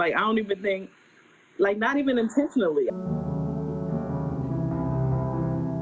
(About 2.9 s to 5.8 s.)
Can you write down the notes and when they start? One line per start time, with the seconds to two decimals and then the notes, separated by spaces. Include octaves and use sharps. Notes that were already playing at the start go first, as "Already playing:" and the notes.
Already playing: F#3 A3
3.06 D#2
3.25 C#3
3.46 A3
3.67 F#3
3.88 D#2
4.09 C#3
4.29 C2
4.50 E3
4.71 C2
4.92 C3
5.11 C2
5.33 E3
5.54 C2